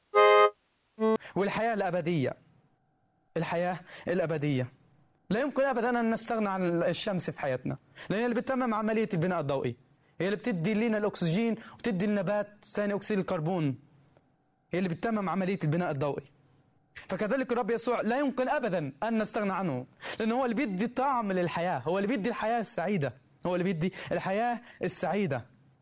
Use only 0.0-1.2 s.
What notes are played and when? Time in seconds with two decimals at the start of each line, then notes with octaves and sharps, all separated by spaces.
0.15 G#4 C5 D#5
1.00 A3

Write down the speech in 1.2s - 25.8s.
والحياة الأبدية. الحياة الأبدية. لا يمكن أبدا أن نستغنى عن الشمس في حياتنا. لأن هي اللي بتتمم عملية البناء الضوئي. هي اللي بتدي لنا الأكسجين وتدي النبات ثاني أكسيد الكربون. هي اللي بتتمم عملية البناء الضوئي. فكذلك الرب يسوع لا يمكن ابدا أن نستغنى عنه. لأنه هو اللي بيدي طعم للحياة. هو اللي بيدي الحياة السعيدة. هو اللي بيدي الحياة السعيدة.